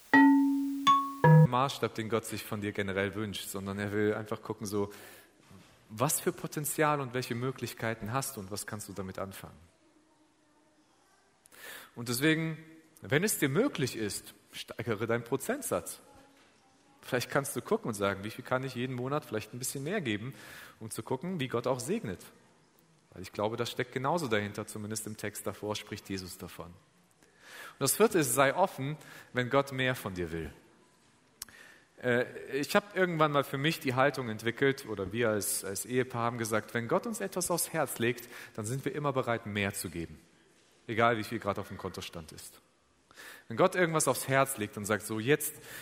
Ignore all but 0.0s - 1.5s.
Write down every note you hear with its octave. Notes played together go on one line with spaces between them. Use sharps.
C#4
C#6
D#3